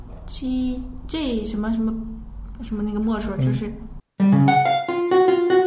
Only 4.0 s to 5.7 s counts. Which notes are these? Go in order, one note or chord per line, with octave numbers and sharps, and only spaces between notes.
G3
C#3
F#5
F5
F4
F#4
F4
F#4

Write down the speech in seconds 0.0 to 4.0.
G J 什么什么 什么那个墨水，就是